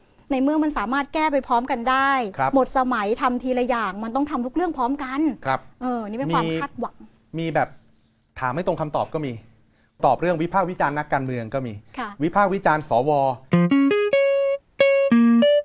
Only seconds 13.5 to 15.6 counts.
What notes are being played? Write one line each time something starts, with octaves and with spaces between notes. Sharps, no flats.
F3
C#4
G#4
C#5
C#5
A#3
D5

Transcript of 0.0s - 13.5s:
ในเมื่อมันสามารถแก้ไปพร้อมกันได้ครับหมดสมัยทำทีละอย่าง มันต้องทำทุกเรื่องพร้อมกัน ครับ เออ นี่เป็นความมีคาดหวังมีแบบถามไม่ตรงคำตอบก็มีตอบเรื่องวิพากษ์วิจารณ์นักการเมืองก็มีค่ะวิพากษ์วิจารณ์สว